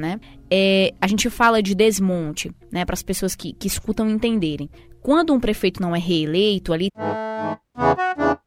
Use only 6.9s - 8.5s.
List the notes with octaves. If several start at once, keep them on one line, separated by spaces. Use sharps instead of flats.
G#2 E3 A3
G#2 E3
E2 C#3 E3 B3
F#4
E2 C#3 E3 D4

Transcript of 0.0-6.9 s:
né? É, a gente fala de desmonte, né? Para as pessoas que, que escutam entenderem. Quando um prefeito não é reeleito, ali